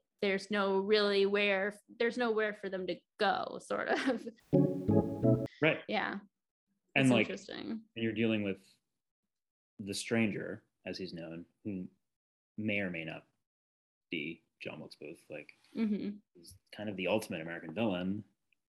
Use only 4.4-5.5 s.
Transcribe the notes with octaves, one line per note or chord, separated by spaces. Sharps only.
D3 F#3 C#4
G#2 E3 A3 C#4 G#4
B2 A3 C#4 E4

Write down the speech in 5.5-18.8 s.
right yeah. and It's like interesting. and you're dealing with the stranger as he's known who may or may not be john wilkes booth like hmm he's kind of the ultimate american villain